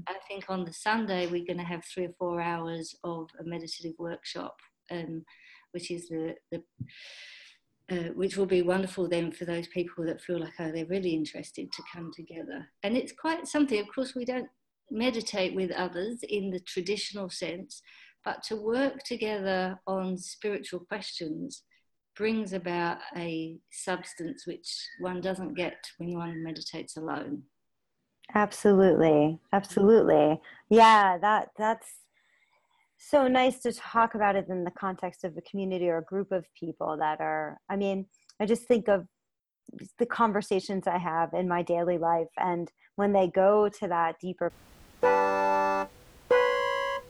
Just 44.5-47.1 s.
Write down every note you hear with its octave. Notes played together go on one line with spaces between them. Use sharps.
G3 D4 B4 A5
B4 C#5 B5 C6